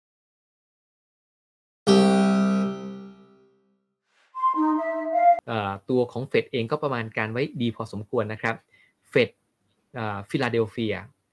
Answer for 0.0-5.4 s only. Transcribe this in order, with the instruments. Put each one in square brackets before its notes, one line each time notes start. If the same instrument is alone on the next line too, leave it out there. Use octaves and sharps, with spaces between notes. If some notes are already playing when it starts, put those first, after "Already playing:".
[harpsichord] C2 G4
[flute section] C6
D#4
E5
F5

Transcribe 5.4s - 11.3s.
ตัวของเฟดเองก็ประมาณการไว้ดีพอสมควรนะครับเฟดฟิลาเดลเฟีย